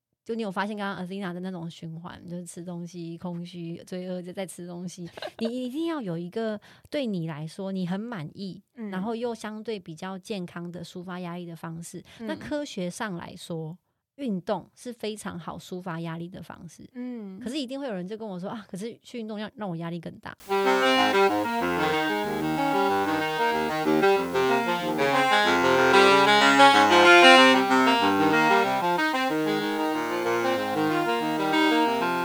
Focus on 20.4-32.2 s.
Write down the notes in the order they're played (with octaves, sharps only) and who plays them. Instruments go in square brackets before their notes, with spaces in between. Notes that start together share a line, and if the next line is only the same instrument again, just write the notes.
[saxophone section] G3
C3
C4
G#2
G3
G#2
A#3
F2
D#3
D#4
G#3
D#2
D#3
C#4
G3
G2
D#3
D#4
A#3
D#2
D#3
D#2
G3
F2
C3
A#3
F3
D#2
C#3
C4
G#3
F2
C3
F2
G3
C#3
G#3
C#3
C#4
G#2
F3
F4
C4
C3
G3
C3
A#3
G2
D#3
A#3
G3
C3
F3
D#4
C4
D#3
G#3
D#3
D#4
A#2
F3
A#2
C4
G#2
D#3
F4
A#3
D#3
G3
D#4
A#3
C3
F3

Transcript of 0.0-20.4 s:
就你有发现刚刚 Athena 的那种循环，就是吃东西空虚、罪恶，就在吃东西，你一定要有一个对你来说你很满意，嗯然后又相对比较健康的抒发压力的方式。那嗯科学上来说，运动是非常好抒发压力的方式。嗯可是一定会有人就跟我说啊，可是去运动让让我压力更大。